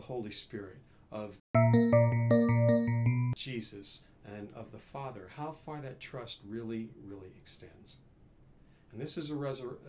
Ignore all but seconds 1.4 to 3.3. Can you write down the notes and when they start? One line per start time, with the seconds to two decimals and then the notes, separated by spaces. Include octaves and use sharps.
1.55 A#2 E5
1.74 A#3
1.93 A#2 D5
2.12 A#2
2.31 A#3 D5
2.49 A#2
2.69 A#3
2.87 A#2
3.06 B2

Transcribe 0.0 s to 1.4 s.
Holy Spirit, of